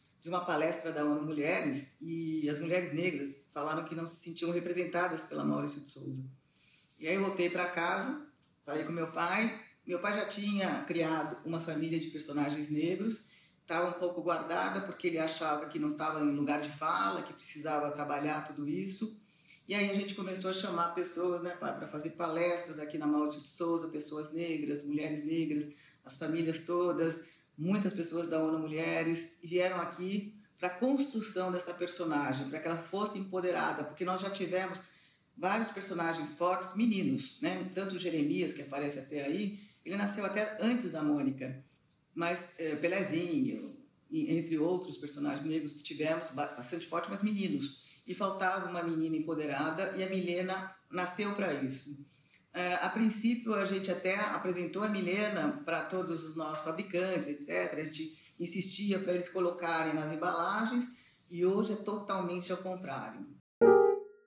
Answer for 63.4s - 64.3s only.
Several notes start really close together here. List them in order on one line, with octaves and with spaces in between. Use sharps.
A#4 G#4 G4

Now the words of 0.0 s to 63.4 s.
de uma palestra da ONU Mulheres e as mulheres negras falaram que não se sentiam representadas pela Maurício de Souza. E aí eu voltei para casa, falei com meu pai. Meu pai já tinha criado uma família de personagens negros, estava um pouco guardada porque ele achava que não estava em lugar de fala, que precisava trabalhar tudo isso. E aí a gente começou a chamar pessoas né, para fazer palestras aqui na Maurício de Souza, pessoas negras, mulheres negras, as famílias todas, muitas pessoas da ONU Mulheres vieram aqui para a construção dessa personagem, para que ela fosse empoderada, porque nós já tivemos vários personagens fortes, meninos, né? Tanto o Jeremias, que aparece até aí, ele nasceu até antes da Mônica, mas é, Pelezinho, e, entre outros personagens negros que tivemos, bastante forte, mas meninos. E faltava uma menina empoderada e a Milena nasceu para isso. É, a princípio, a gente até apresentou a Milena para todos os nossos fabricantes, etc. A gente insistia para eles colocarem nas embalagens e hoje é totalmente ao contrário.